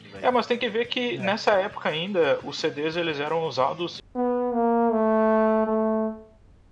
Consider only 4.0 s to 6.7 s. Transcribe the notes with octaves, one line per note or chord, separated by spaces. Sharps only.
B3
A#3
A3
A3